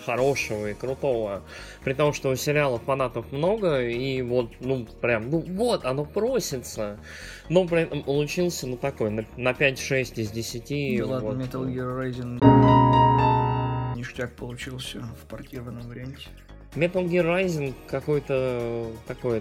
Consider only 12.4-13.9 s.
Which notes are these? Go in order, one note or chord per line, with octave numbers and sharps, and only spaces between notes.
C#2 B2 G#3 C4 A#5
B5
A#5
A#5
A5